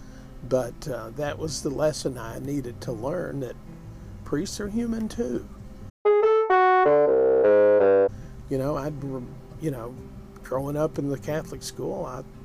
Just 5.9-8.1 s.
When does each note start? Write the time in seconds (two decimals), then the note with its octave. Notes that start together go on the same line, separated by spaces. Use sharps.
6.05 G#4
6.23 A4
6.50 F#4
6.85 D3
7.07 C2
7.44 G#2
7.80 G2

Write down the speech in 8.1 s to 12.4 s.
You know, I'd, you know, growing up in the Catholic school, I